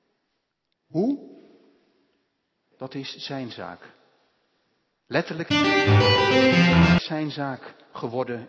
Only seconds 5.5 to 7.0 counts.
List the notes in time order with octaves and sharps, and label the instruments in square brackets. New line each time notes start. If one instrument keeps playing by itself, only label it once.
[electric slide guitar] D4
G4
G#2
B4
G4
C4
F3
E2
F3